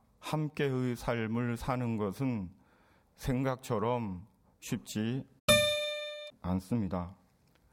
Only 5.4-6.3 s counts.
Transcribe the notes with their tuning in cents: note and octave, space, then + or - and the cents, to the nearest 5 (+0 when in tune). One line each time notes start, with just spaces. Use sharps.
D5 +25 D6 +40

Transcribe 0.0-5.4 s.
함께의 삶을 사는 것은 생각처럼 쉽지